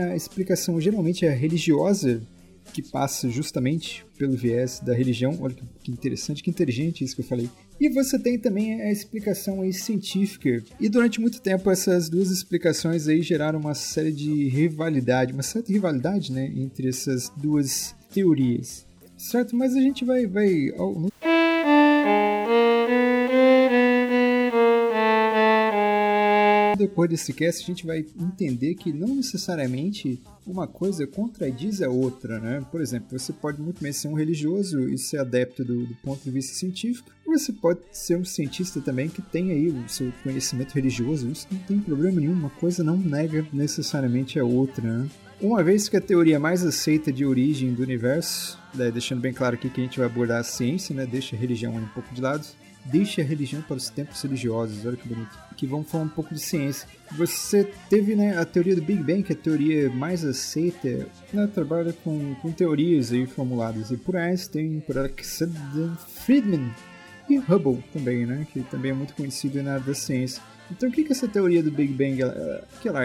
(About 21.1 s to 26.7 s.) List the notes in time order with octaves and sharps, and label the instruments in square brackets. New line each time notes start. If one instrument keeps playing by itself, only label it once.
[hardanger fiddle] E4
D4
G#3
A#3
B3
C4
B3
B3
A#3
A3
A3
G#3